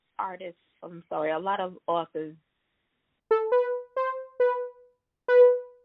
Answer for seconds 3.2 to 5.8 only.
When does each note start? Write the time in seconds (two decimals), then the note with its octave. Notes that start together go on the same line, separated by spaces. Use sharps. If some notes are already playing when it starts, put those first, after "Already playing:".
3.31 A4
3.52 B4
3.97 C5
4.40 B4
5.28 B4